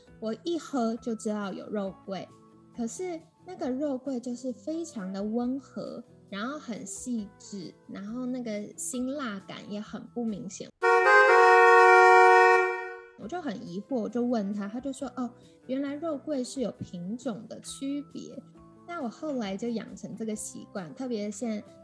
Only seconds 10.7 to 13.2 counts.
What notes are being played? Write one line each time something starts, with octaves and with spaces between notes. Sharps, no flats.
F#4 A#4
G#4 C5
F#4 A#4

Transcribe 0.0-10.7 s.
我一喝就知道有肉桂，可是那个肉桂就是非常的温和，然后很细致，然后那个辛辣感也很不明显。